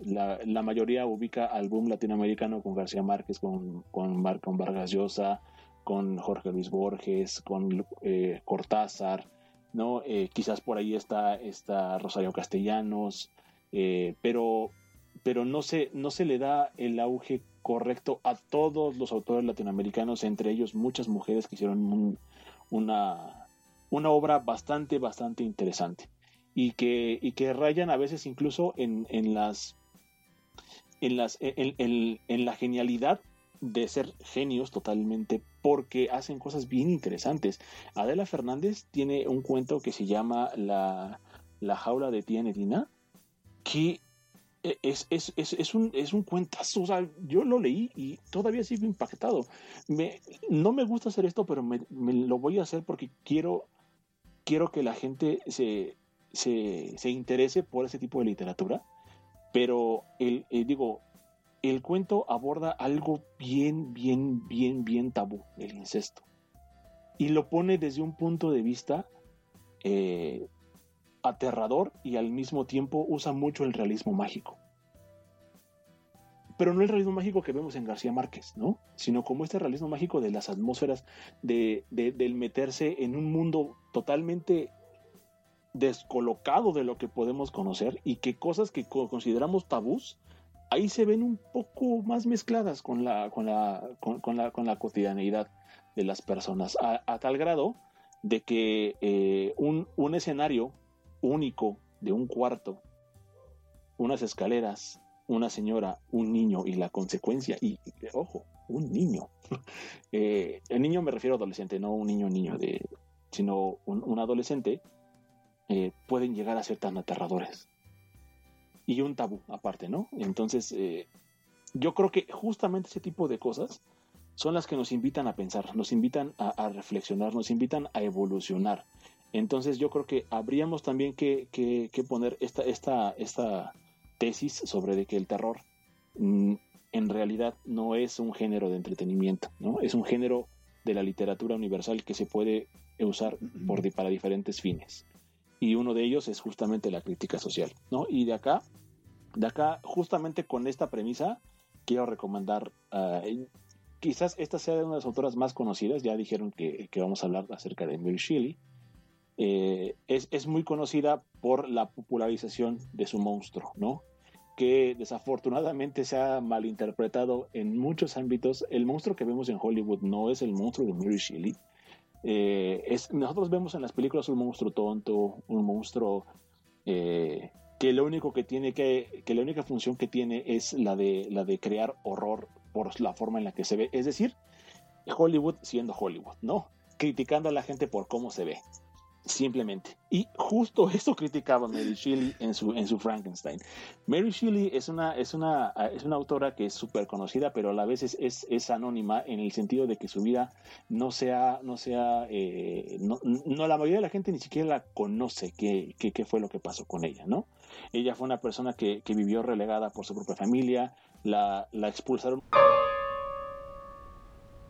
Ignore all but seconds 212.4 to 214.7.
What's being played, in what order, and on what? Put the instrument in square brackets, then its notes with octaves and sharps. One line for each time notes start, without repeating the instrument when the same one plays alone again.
[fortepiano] C#5 D5 C6 D6 D#6